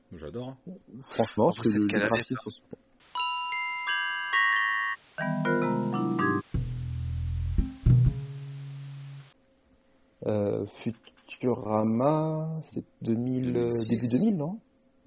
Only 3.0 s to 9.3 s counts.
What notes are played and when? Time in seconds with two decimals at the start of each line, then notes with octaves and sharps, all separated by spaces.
3.15 B5 E6 F7
3.52 C7
3.87 D6 G6 G#6 F7 F#7
4.33 C#6 A#6 B6 F7
4.53 A6 G7
5.18 D#3 E3 G3 B3
5.45 B3 F4 A#4 C5 F#6
5.62 C3 G#3 A#5
5.93 F#3 D4 E4
6.19 G#2 D4 D#4 G4 C6 G#6
6.54 E1
7.58 C4
7.86 B2 D#3
8.06 C#3